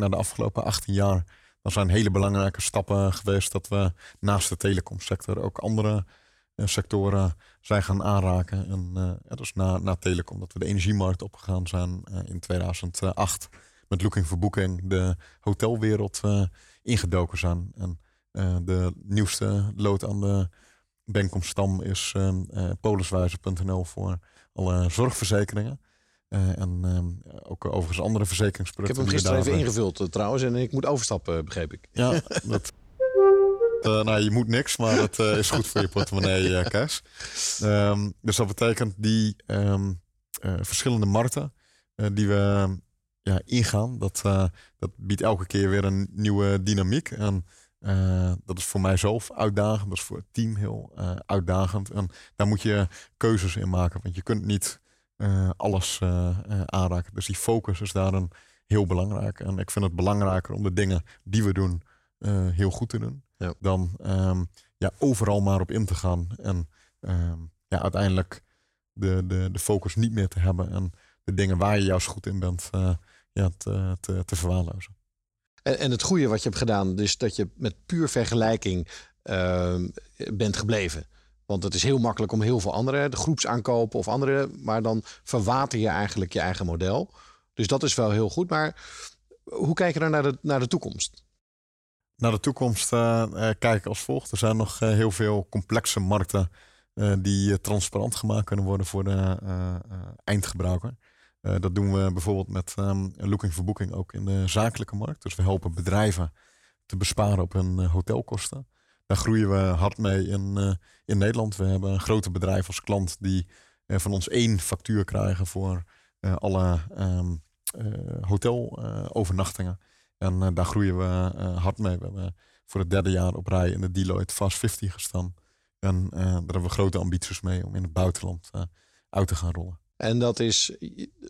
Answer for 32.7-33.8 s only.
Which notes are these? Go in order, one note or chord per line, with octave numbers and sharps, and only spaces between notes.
C5
G4
A#4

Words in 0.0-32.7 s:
naar de afgelopen 18 jaar, dan zijn hele belangrijke stappen geweest dat we naast de telecomsector ook andere eh, sectoren zijn gaan aanraken. En eh, ja, dus na, na telecom, dat we de energiemarkt opgegaan zijn eh, in 2008 met Looking for Booking de hotelwereld ingedoken zijn. En de nieuwste lood aan de Benkom-stam is poliswijzer.nl voor alle zorgverzekeringen. Eh, en eh, ook overigens andere Ik heb verzekeringsproducten. hem gisteren even eh, ingevuld eh, trouwens. En ik moet overstappen, begreep ik. ja, dat,